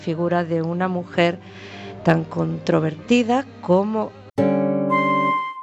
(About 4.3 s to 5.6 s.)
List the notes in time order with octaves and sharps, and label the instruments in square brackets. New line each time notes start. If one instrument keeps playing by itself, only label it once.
[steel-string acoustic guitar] D3 G3 C#4
[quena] C6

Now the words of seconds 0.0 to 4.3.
figura de una mujer tan controvertida como